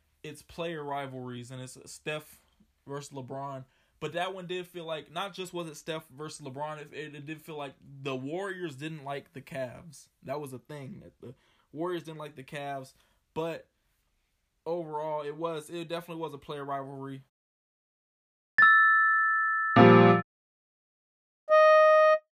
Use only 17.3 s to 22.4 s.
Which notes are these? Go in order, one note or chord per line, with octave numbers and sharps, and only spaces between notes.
E6 A6
A#2 F3 G3
D#5